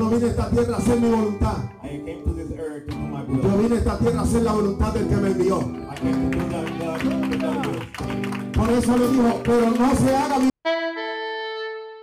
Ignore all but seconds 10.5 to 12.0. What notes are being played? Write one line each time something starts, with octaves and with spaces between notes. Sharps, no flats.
E4
A4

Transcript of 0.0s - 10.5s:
no vine a esta tierra a hacer mi voluntad. I came to this earth to do my Yo vine a esta tierra a hacer la voluntad del que me envió. Por eso le dijo, pero no se haga mi